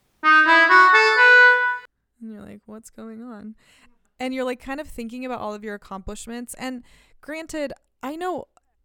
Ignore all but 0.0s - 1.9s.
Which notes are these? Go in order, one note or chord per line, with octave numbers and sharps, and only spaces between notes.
D#4
E4
F#4
A4
B4